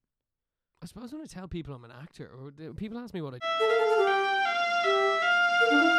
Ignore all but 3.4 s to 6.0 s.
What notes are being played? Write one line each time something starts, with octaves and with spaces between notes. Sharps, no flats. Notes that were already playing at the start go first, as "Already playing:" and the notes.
Already playing: E5
A4
A#4 F5
A4
A4
G4
G5
F5
G4 E5
F5
A#4
D4
E4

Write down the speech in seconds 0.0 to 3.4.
I suppose when I tell people I'm an actor, or people ask me what I